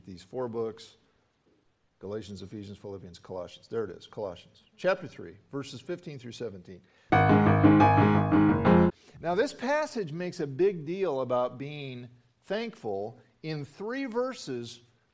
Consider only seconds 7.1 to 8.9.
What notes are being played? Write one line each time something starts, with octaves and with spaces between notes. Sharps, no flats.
G#1 F#5
G#2 D#3 G#3
G#1
G#2 D#3 G#3
G#1 G#5
G#2 D#3 G#3
G#1
G#2 D#3 G#3
F#1
F2 F3 G#3